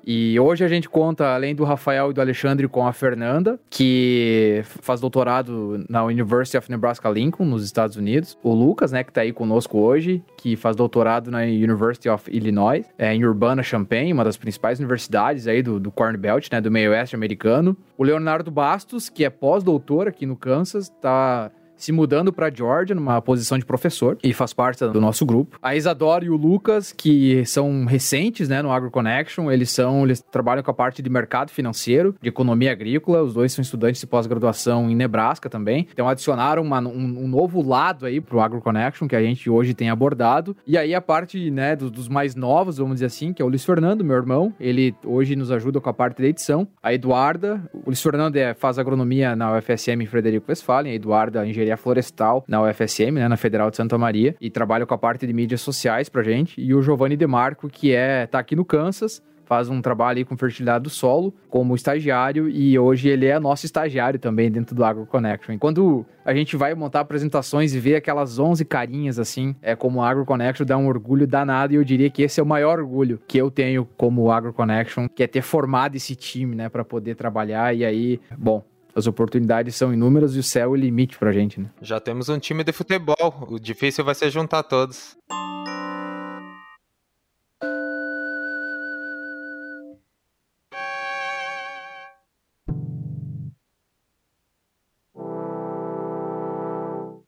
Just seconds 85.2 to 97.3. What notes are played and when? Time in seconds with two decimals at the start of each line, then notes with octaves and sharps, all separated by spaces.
85.30 F#3 D4 A5 C6 D6 D#6 F7
85.66 C4 B4 A#6 D7
87.62 D4 C5 E5 F#6
90.74 C#5 G5
92.68 G2 B2 D3 E3
95.16 C3 E3 G3 G4 A4